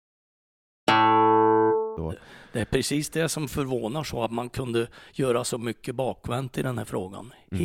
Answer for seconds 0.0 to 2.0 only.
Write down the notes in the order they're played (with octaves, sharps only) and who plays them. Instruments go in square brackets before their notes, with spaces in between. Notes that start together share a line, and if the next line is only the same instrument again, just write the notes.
[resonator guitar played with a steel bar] A2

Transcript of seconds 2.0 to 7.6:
Och... Det är precis det som förvånar så att man kunde göra så mycket bakvänt i den här frågan mm.